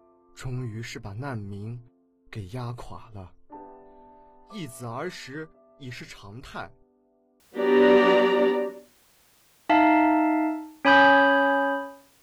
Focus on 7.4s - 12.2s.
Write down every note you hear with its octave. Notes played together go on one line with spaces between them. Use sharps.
F#3 B3 D4 G4 D5 A#5
D#4 E5 F5 A5
C#4 C#5 G#5 B5 D#6 G6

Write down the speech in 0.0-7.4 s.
终于是把难民给压垮了。一子儿时已是常态。